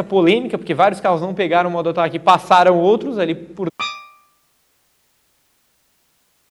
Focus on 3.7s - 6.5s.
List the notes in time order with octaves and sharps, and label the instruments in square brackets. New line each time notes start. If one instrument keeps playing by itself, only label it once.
[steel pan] D6 D#6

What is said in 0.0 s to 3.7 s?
polêmica, porque vários carros não pegaram o modo ataque e passaram outros ali por